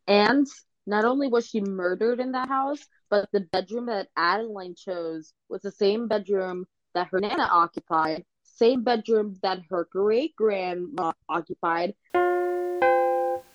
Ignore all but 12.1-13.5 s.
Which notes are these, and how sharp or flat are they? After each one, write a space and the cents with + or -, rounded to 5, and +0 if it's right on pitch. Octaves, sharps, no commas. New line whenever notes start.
F4 +30 C#5 +0 C6 +0
F4 +5 C5 -35 G5 +25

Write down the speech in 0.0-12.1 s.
And not only was she murdered in that house, but the bedroom that Adeline chose was the same bedroom that her nana occupied, same bedroom that her great grandma occupied,